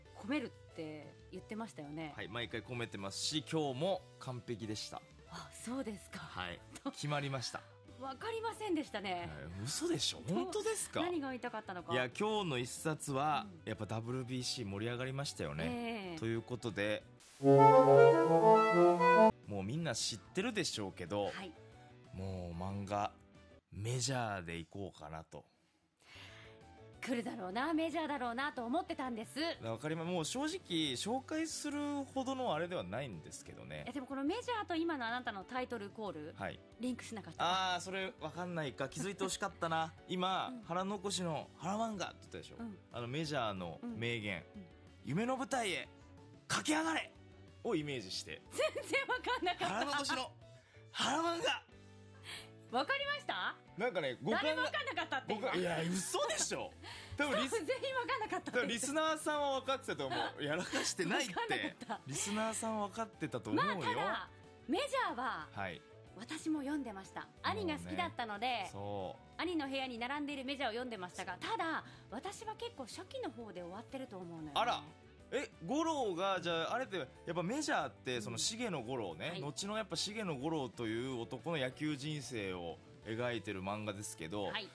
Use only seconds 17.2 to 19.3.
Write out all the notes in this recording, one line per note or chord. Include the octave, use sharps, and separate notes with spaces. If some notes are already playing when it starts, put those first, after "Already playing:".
C#3
A4
C4
C#3
A#4
E4
E3
A3
E5
F3
B4
A3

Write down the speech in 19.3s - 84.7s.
もうみんな知ってるでしょうけど、はい。もう漫画メジャーでいこうかなと。来るだろうなメジャーだろうなと思ってたんです。いわかりまもう正直紹介するほどのあれではないんですけどやねでもこのメジャーと今のあなたのタイトルコール、はい。リンクしなかった。ああそれわかんないか。気づいてほしかったな。今、腹残しの腹漫画って言ったでしょ、うん。あのメジャーの名言、うんうん。夢の舞台へ駆け上がれをイメージして。全然わかんなか腹残しの。腹漫画。ったわかりました？なんかね五誰もわかんなかったっていや嘘でしょ。多分リス全員わかんなかった多分リスナーさんは分かってたと思う。やらかしてないっ分かんなかてった。リスナーさんは分かってたと思うまよ、あただメジャーははい。私も読んでました。兄が好きだったので、そ兄の部屋に並んでいるメジャーを読んでましたがただ私は結構初期の方で終わってると思うのよ、ね、あら。うえ五郎がじゃああれってやっぱメジャーってその重野五郎ね、はい。後のやっぱ重野五郎という男の野球人生を描いてる漫画ですけど、はい。